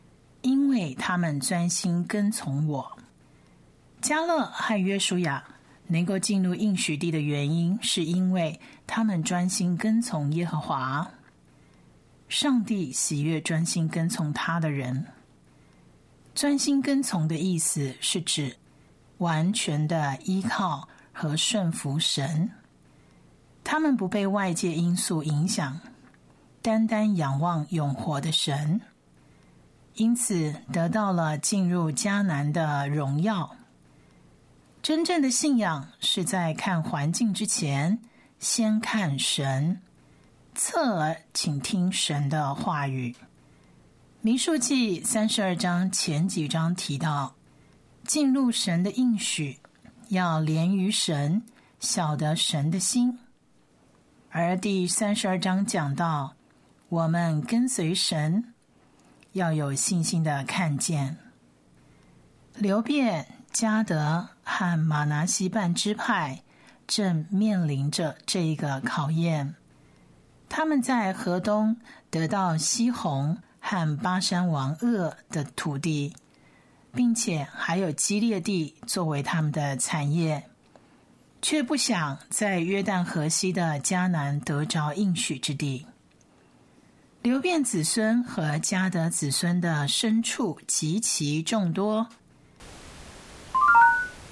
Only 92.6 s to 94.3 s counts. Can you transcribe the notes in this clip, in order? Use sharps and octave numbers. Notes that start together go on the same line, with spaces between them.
C6
D6
F6
A#5
F#6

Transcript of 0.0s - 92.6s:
因为他们专心跟从我。”加勒和约书亚能够进入应许地的原因，是因为他们专心跟从耶和华。上帝喜悦专心跟从他的人。专心跟从的意思是指完全的依靠和顺服神。他们不被外界因素影响，单单仰望永活的神，因此得到了进入迦南的荣耀。真正的信仰是在看环境之前，先看神。侧耳请听神的话语。民数记三十二章前几章提到，进入神的应许，要连于神，晓得神的心。而第三十二章讲到，我们跟随神，要有信心的看见。流变、加德和马拿西半支派正面临着这一个考验。他们在河东得到西红和巴山王鄂的土地，并且还有基列地作为他们的产业，却不想在约旦河西的迦南得着应许之地。流变子孙和迦德子孙的牲畜极其众多，